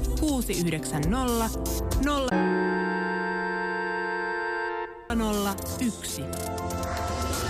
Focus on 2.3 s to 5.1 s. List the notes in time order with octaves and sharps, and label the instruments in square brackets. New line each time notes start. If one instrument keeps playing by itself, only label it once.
[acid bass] F#3 [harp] D#4 G#5 [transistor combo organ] F4 A4 A#4 [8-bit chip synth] G6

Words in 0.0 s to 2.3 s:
690